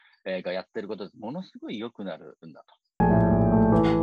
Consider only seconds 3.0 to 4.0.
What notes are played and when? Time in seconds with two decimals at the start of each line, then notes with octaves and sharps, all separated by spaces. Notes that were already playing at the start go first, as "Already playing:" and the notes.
Already playing: A#1 F3 A3 G5 G#5
3.10 A2
3.31 A#1
3.52 A3
3.72 E3